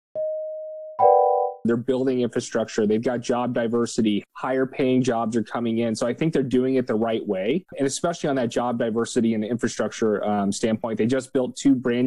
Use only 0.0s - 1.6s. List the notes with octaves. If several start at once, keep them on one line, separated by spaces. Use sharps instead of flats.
D#5
A#4 B4 D5 F#5 G5 B5